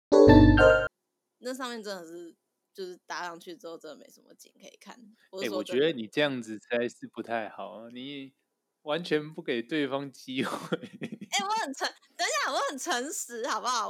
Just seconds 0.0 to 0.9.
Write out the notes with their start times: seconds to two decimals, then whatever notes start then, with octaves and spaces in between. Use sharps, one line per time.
0.12 D4 G4 A4 B4 C#5
0.27 G1 B2 D4 D#4 A5 A6
0.57 A#4 C5 D#5 F#5 F6 G6
0.70 F6